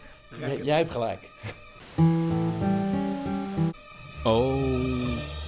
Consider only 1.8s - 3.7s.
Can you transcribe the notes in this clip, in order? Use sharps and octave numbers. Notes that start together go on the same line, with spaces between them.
E3
A2
G3
C#4
G3
E3